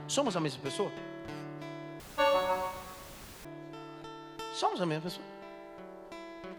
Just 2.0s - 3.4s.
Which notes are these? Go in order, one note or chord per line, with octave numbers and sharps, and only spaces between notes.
D4 C#5
F#3
F#3